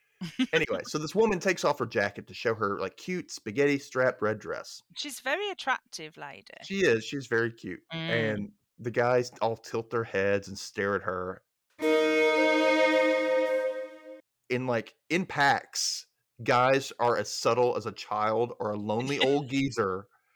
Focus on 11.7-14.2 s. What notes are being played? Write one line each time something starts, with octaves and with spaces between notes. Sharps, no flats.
D#4 A#4
C5
C5
C5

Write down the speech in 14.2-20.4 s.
In like in packs, guys are as subtle as a child or a lonely old geezer